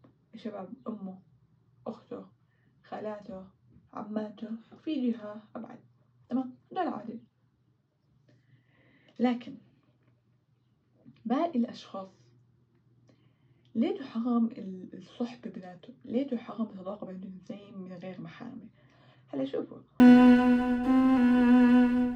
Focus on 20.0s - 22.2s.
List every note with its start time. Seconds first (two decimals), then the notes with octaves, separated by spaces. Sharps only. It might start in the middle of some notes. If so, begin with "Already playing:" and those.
Already playing: B3
20.86 C4
21.17 B3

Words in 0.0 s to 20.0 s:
الشباب أمه أخته خالاته عماته وفي جهة أبعد. تمام؟ هدول عادي. لكن باقي الأشخاص ليه تحرم الصحبة بيناتهم؟ ليه تحرم الصداقة بين الجنسين من غير محارمة؟ هلا شوفوا